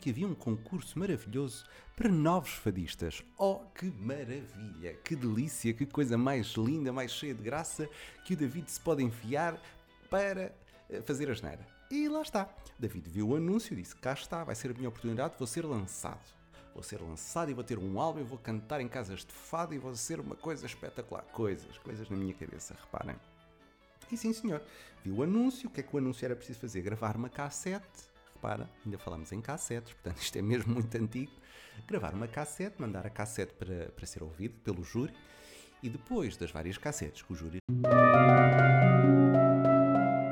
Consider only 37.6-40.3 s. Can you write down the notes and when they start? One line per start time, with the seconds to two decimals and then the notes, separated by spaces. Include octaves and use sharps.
37.69 B2
37.84 D#5
37.91 B2 D5
37.98 D#5
38.14 C3 F5
38.29 F#5
38.37 C3 F5
38.52 F#5
38.59 C3 F5
38.82 F#3 D#5
39.04 C#4
39.26 C#4
39.34 E5
39.49 C#4
39.65 E5
39.72 C#4
39.95 G3 F5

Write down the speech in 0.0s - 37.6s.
que havia um concurso maravilhoso para novos fadistas. Oh, que maravilha! Que delícia! Que coisa mais linda, mais cheia de graça que o David se pode enfiar para eh, fazer a geneira. E lá está. David viu o anúncio e disse: Cá está, vai ser a minha oportunidade, vou ser lançado. Vou ser lançado e vou ter um álbum e vou cantar em casas de fado e vou ser uma coisa espetacular. Coisas, coisas na minha cabeça, reparem. E sim, senhor. Vi o anúncio. O que é que o anúncio era preciso fazer? Gravar uma cassete. Repara, ainda falamos em cassetes, portanto isto é mesmo muito antigo. Gravar uma cassete, mandar a cassete para, para ser ouvida pelo júri e depois das várias cassetes que o júri